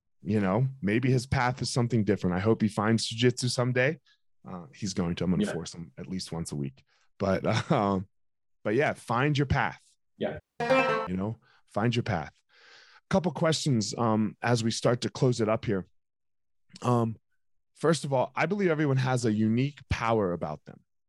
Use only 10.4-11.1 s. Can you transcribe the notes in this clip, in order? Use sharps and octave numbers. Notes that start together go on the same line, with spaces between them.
A#3
C4
A#3
A3